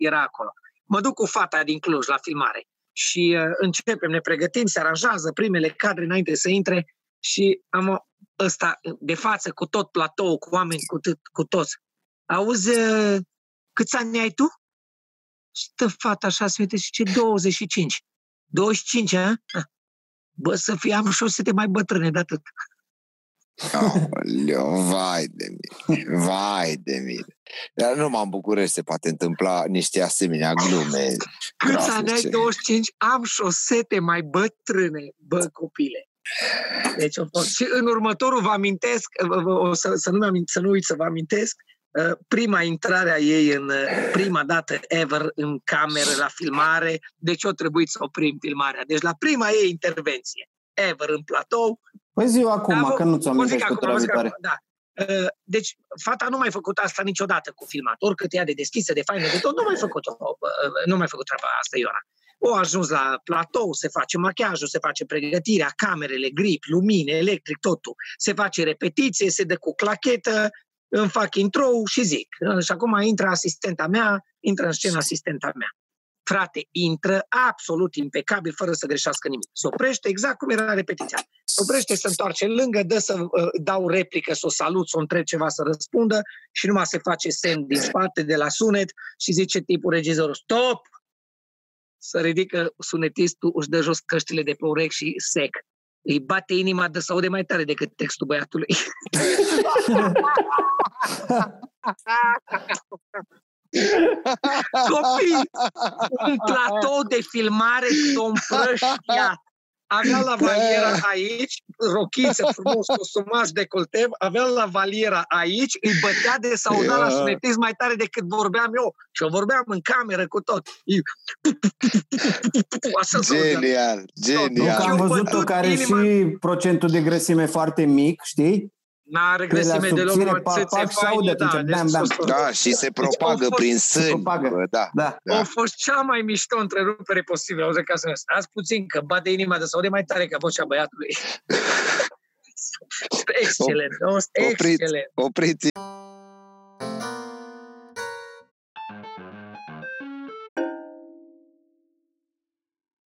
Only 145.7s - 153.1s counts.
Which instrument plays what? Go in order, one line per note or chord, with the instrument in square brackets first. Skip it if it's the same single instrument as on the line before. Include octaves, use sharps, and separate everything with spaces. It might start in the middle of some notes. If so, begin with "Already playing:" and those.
[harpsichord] G3
C3 F3 A3
A#3 B3 F4 D5 F5
A#4 B4 C#5 A#5
[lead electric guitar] A5
G#2
A4
F#2
G#2
G#5
D#2
C5
C#4
A4
[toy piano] C#4 D4 E4 C5 D#5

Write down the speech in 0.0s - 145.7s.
era acolo. Mă duc cu fata din Cluj la filmare și uh, începem, ne pregătim, se aranjează primele cadre înainte să intre și am ăsta de față cu tot platou, cu oameni, cu, t- cu toți. Auzi, uh, câți ani ai tu? Stă fata așa, se uite și ce 25. 25, a? Bă, să fie, am și o sete mai bătrâne de atât. Aoleu, vai de mine, vai de mine. Dar nu m-am bucurat se poate întâmpla niște asemenea glume. Câți ani ai 25? Am șosete mai bătrâne, bă, copile. Deci, și în următorul vă amintesc, o să, să, nu, amint, să nu uit să vă amintesc, uh, prima intrare a ei în uh, prima dată ever în cameră la filmare, deci o trebuit să oprim filmarea. Deci la prima ei intervenție ever în platou. Păi ziua acum, da, că nu ți-o amintesc cu acum, da. Uh, deci, fata nu mai făcut asta niciodată cu filmat. Oricât ea de deschisă, de faină, de tot, nu mai făcut, nu mai făcut treaba asta, Ioana. O ajuns la platou, se face machiajul, se face pregătirea, camerele, grip, lumine, electric, totul. Se face repetiție, se dă cu clachetă, îmi fac intro și zic. Și acum intră asistenta mea, intră în scenă asistenta mea. Frate, intră absolut impecabil, fără să greșească nimic. Se oprește exact cum era repetiția. Se oprește, se întoarce lângă, dă să uh, dau replică, să o salut, să o întreb ceva să răspundă și numai se face semn din spate de la sunet și zice tipul regizorul, stop! Să ridică sunetistul, își dă jos căștile de pe urechi și sec. Îi bate inima de să aude mai tare decât textul băiatului. Copii, un platou de filmare s-o împrăștiat. Avea la valiera aici, rochiță frumos, costumaș de coltev, avea la valiera aici, îi bătea de sauda la sunetism mai tare decât vorbeam eu. Și eu vorbeam în cameră cu tot. Genial, genial. Am văzut-o care și procentul de grăsime foarte mic, știi? N-are grăsime deloc, mă, țâțe faine, da, deci bam, bam. da, și se propagă deci, prin sâni. Propagă. Da, da. da. A fost cea mai mișto întrerupere posibilă. Auzi, ca să Azi puțin, că bate inima de sau de mai tare ca vocea băiatului. excelent, opriți, excelent. Opriți